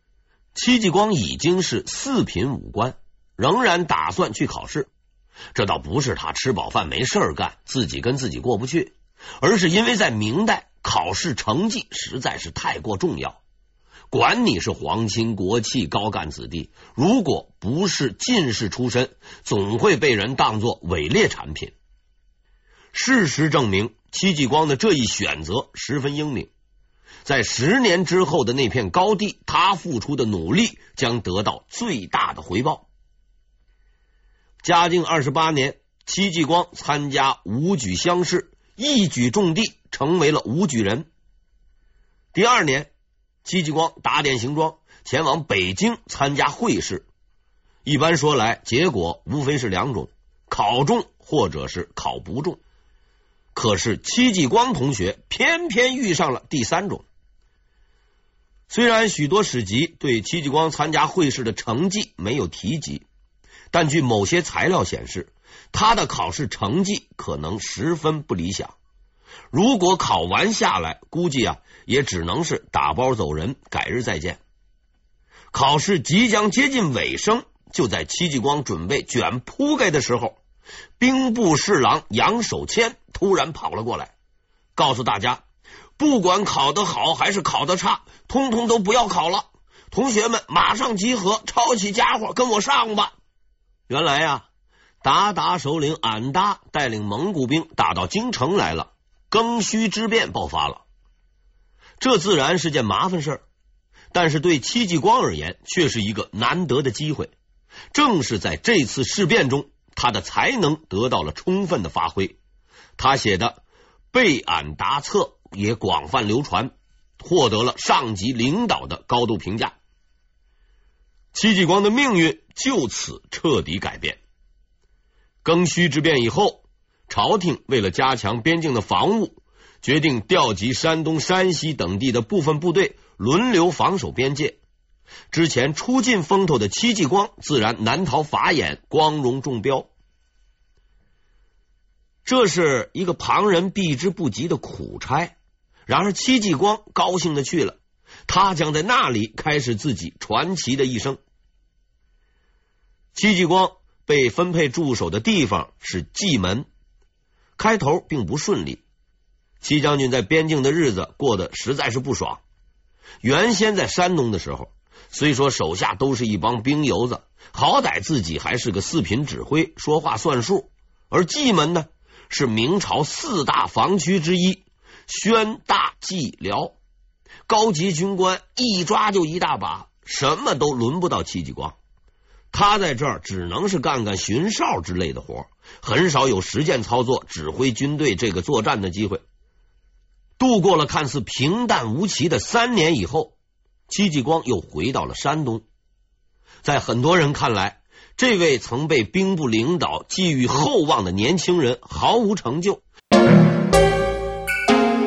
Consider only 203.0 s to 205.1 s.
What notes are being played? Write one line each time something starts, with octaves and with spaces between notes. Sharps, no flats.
G#3 A#3 F4 C#5
B2 E3 G3
A1 G4 C#5 G5
F#6 C#7 D7 E7
A#3 C4 G#4 F5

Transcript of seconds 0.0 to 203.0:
戚继光已经是四品武官，仍然打算去考试。这倒不是他吃饱饭没事干，自己跟自己过不去，而是因为在明代，考试成绩实在是太过重要。管你是皇亲国戚、高干子弟，如果不是进士出身，总会被人当作伪劣产品。事实证明，戚继光的这一选择十分英明。在十年之后的那片高地，他付出的努力将得到最大的回报。嘉靖二十八年，戚继光参加武举乡试，一举中第，成为了武举人。第二年。戚继光打点行装，前往北京参加会试。一般说来，结果无非是两种：考中或者是考不中。可是戚继光同学偏偏遇上了第三种。虽然许多史籍对戚继光参加会试的成绩没有提及，但据某些材料显示，他的考试成绩可能十分不理想。如果考完下来，估计啊也只能是打包走人，改日再见。考试即将接近尾声，就在戚继光准备卷铺盖的时候，兵部侍郎杨守谦突然跑了过来，告诉大家。不管考得好还是考得差，通通都不要考了。同学们，马上集合，抄起家伙，跟我上吧！原来呀，鞑靼首领俺答带领蒙古兵打到京城来了，庚戌之变爆发了。这自然是件麻烦事儿，但是对戚继光而言，却是一个难得的机会。正是在这次事变中，他的才能得到了充分的发挥。他写的《备俺答策》。也广泛流传，获得了上级领导的高度评价。戚继光的命运就此彻底改变。庚戌之变以后，朝廷为了加强边境的防务，决定调集山东、山西等地的部分部队轮流防守边界。之前出尽风头的戚继光自然难逃法眼，光荣中标。这是一个旁人避之不及的苦差。然而，戚继光高兴的去了，他将在那里开始自己传奇的一生。戚继光被分配驻守的地方是蓟门，开头并不顺利。戚将军在边境的日子过得实在是不爽。原先在山东的时候，虽说手下都是一帮兵油子，好歹自己还是个四品指挥，说话算数。而蓟门呢，是明朝四大防区之一。宣大蓟辽，高级军官一抓就一大把，什么都轮不到戚继光。他在这儿只能是干干巡哨之类的活，很少有实践操作、指挥军队这个作战的机会。度过了看似平淡无奇的三年以后，戚继光又回到了山东。在很多人看来，这位曾被兵部领导寄予厚望的年轻人毫无成就，